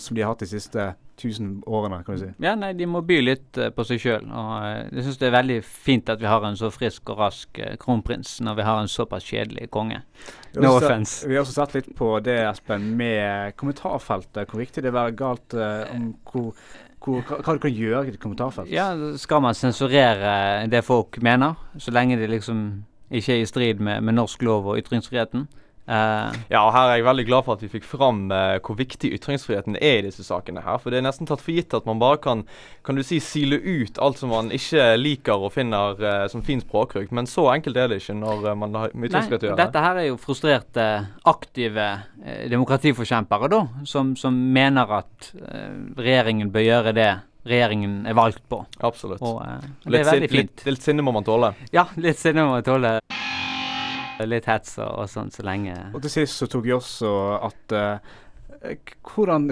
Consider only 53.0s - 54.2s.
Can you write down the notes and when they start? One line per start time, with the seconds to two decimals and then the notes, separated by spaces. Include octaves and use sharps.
53.12 C4 G#5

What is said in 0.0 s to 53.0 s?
som de har hatt de siste tusen årene, kan du si. Ja, nei, de må by litt uh, på seg sjøl. Og uh, jeg syns det er veldig fint at vi har en så frisk og rask uh, kronprins når vi har en såpass kjedelig konge. No offense. Vi har også sett litt på det, Espen, med kommentarfeltet. Hvor viktig det er å være galt om hvor, hvor, hva, hva du kan gjøre i et kommentarfelt. Ja, skal man sensurere det folk mener, så lenge det liksom ikke er i strid med, med norsk lov og ytringsfriheten? Uh, ja, og her er jeg veldig glad for at vi fikk fram uh, hvor viktig ytringsfriheten er i disse sakene her. For det er nesten tatt for gitt at man bare kan kan du si, sile ut alt som man ikke liker og finner uh, som fin språkbruk. Men så enkelt er det ikke når man har ytringsfrihet å gjøre. Dette her er jo frustrerte, aktive demokratiforkjempere, da, som, som mener at regjeringen bør gjøre det regjeringen er valgt på. Absolutt. Og, uh, det litt, er veldig fint. Litt, litt, sinne må man tåle. Ja, litt sinne må man tåle.